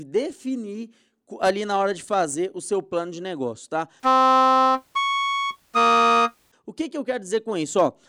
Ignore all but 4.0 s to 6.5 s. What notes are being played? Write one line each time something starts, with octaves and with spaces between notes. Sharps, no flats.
C4
C#6
A#3 D#6